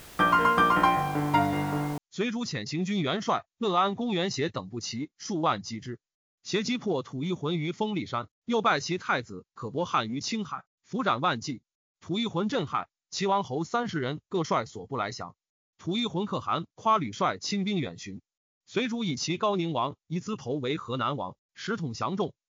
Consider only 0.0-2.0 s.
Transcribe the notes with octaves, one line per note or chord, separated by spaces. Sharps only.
A#1 D6 G6
C6 F6
A#3
C6 F6
A#1 D6 G6
C6 F6
A#1
G5 C6
G1
D3
G2 F5 A#5
G1
D3